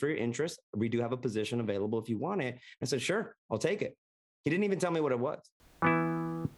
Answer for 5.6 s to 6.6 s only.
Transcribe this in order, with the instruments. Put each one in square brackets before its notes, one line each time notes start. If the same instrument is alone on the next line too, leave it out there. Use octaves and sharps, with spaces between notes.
[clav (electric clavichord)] E3 B3 E4